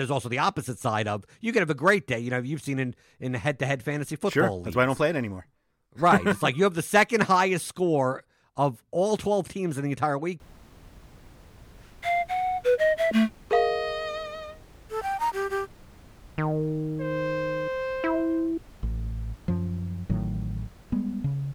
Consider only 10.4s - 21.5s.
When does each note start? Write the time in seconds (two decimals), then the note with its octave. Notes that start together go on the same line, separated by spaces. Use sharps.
12.04 F5
12.29 F#5
12.65 B4
12.79 D#5
12.98 E5
13.13 A3
13.51 G#4 A#4 D#5 F5
14.91 A4
15.03 G5
15.20 A#5
15.33 G4
15.50 G4
16.38 D#3
17.01 C5
18.04 E4
18.83 A1
19.48 F#2 F3
20.09 A1 A2 D#3 F#3
20.92 G3 G#3 B3
21.24 C#3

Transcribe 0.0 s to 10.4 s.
there's also the opposite side of you could have a great day. You know, you've seen in in head to head fantasy football. Sure. That's why I don't play it anymore. Right. It's like you have the second highest score of all 12 teams in the entire week,